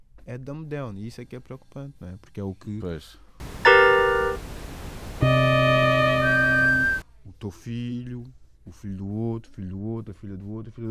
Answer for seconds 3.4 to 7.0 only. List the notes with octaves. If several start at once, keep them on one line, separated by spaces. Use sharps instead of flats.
G4 A#4 B4 A#5 A6
C3 D5 D#5
G6